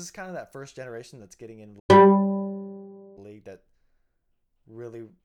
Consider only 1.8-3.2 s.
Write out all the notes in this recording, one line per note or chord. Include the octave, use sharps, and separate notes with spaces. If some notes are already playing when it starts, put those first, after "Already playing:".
G3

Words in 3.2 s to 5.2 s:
the league that really,